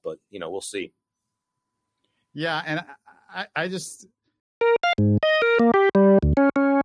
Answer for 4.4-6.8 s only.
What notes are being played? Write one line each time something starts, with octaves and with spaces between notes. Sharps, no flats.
A#4
F5
G#2
D#5
A#4
A#3
G4
G3
D2
C#4
C#4